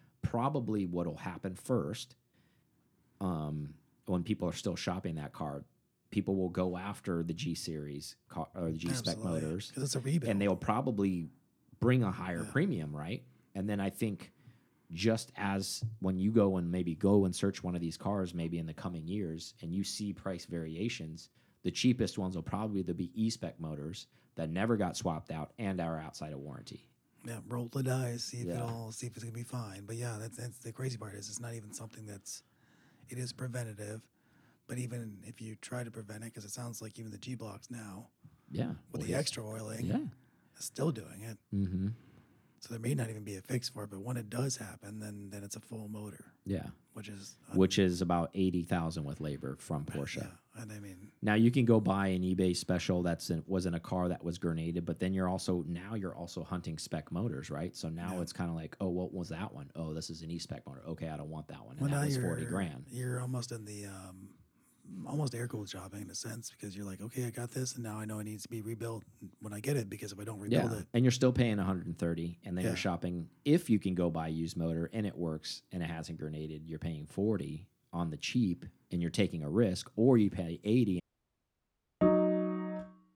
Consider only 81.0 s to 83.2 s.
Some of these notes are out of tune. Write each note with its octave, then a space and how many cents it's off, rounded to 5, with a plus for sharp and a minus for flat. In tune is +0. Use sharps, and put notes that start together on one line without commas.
F#3 +0 D#4 +0